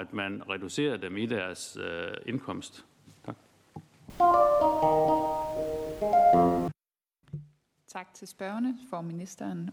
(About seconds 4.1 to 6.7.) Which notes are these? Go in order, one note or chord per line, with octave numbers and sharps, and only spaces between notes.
F4
D5
D#4
D#3
D#4
D#3
G#3
F5
F2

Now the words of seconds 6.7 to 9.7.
Tak. Til spørgerne. For ministeren